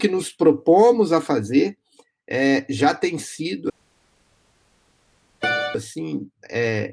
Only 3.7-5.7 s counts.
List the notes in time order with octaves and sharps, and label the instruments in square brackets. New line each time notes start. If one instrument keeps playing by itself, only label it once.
[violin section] D5 [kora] F#5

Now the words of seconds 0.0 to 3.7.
que nos propomos a fazer é, já tem sido